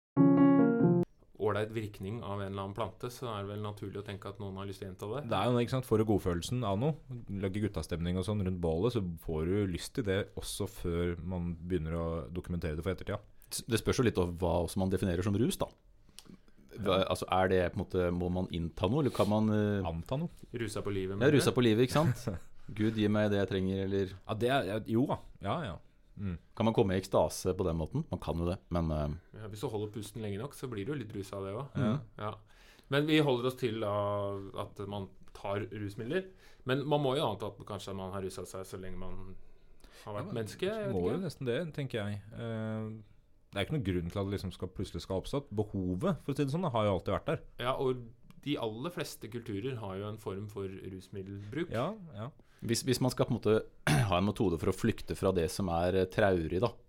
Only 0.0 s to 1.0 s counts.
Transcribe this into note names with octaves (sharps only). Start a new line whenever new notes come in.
C#3 F3 C#4
C#4
A#3
C3 F3 C4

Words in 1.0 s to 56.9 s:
ålreit virkning av en eller annen plante, så er det vel naturlig å tenke at noen har lyst til å gjenta det. Det er jo, ikke sant, Får du godfølelsen av noe, lager guttastemning og sånn rundt bålet, så får du lyst til det også før man begynner å dokumentere det for ettertida. Det spørs jo litt av hva også man definerer som rus, da. Hva, altså er det på en måte Må man innta noe, eller kan man uh, Anta noe. Rusa på livet. Ja, mener du? rusa på livet, ikke sant? Gud, gi meg det jeg trenger, eller Ja, det er, jo da. Ja, ja. Mm. Kan man komme i ekstase på den måten? Man kan jo det, men uh, Ja, hvis du holder pusten lenge nok, så blir du litt rusa av det òg. Mm. Ja. Men vi holder oss til uh, at man tar rusmidler. Men man må jo anta at kanskje man har rusa seg så lenge man har vært menneske. Jeg Må jo nesten det, tenker jeg. Uh, det er ikke noen grunn til at det liksom skal, plutselig skal ha oppstått. Behovet for å si det sånn, har jo alltid vært der. Ja, og de aller fleste kulturer har jo en form for rusmiddelbruk. Ja, ja. hvis, hvis man skal på en måte ha en metode for å flykte fra det som er eh, traurig, da,